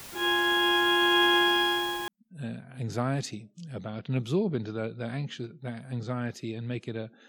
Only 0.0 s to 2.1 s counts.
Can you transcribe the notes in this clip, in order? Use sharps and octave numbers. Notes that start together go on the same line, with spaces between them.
F4 G#5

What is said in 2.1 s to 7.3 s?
uh, anxiety about, and absorb into that that, anxious, that anxiety, and make it a,